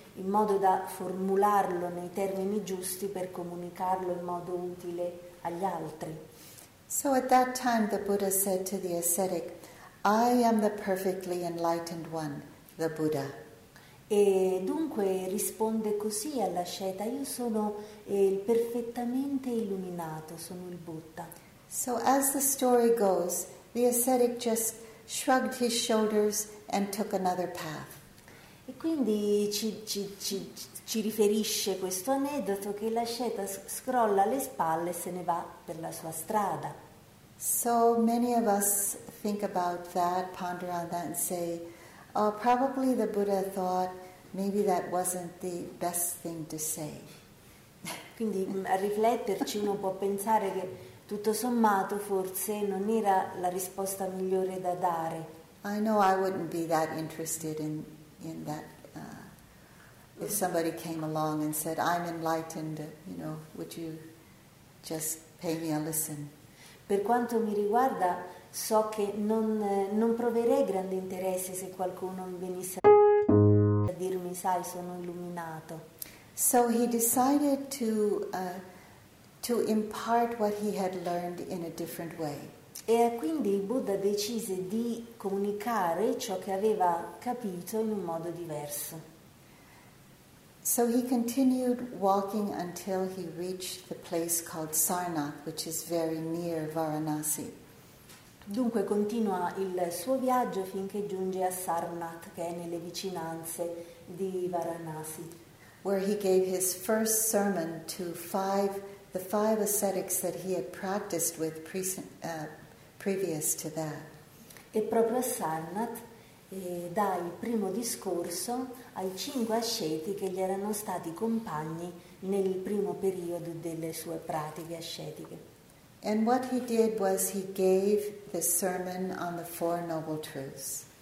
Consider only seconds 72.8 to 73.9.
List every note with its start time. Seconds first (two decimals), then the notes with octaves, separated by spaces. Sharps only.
72.84 G#4
73.29 G#2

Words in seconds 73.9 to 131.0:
a dirmi sai sono illuminato. So he decided to, uh, to impart what he had learned in a different way. E quindi il Buddha decise di comunicare ciò che aveva capito in un modo diverso. So he continued walking until he reached the place called Sarnath, which is very near Varanasi. Dunque continua il suo viaggio finché giunge a Sarnath, che è nelle vicinanze di Varanasi, where he gave his first sermon to five the five ascetics that he had practiced with pre- uh, previous to that. E proprio a Sarnath eh, dà il primo discorso ai cinque asceti che gli erano stati compagni nel primo periodo delle sue pratiche ascetiche. And what he did was he gave the sermon on the Four Noble Truths.